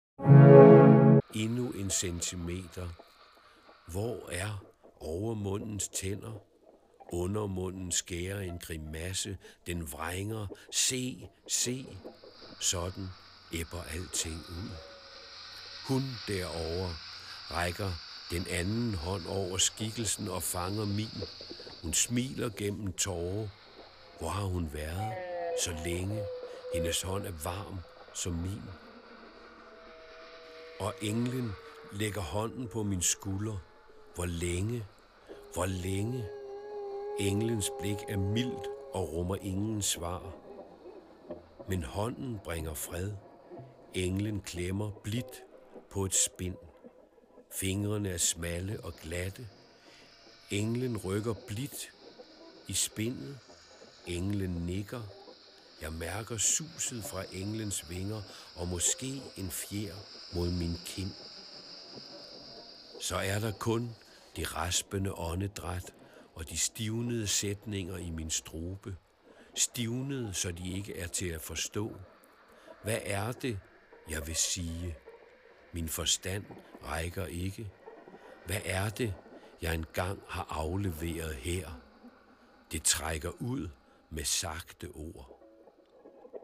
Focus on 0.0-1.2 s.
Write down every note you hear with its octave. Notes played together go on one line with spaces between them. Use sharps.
C#3 E3 A3 C#4